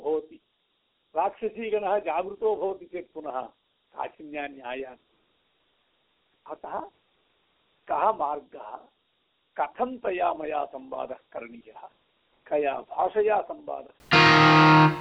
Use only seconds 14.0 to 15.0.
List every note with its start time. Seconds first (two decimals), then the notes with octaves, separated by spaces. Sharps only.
14.13 D#3 F4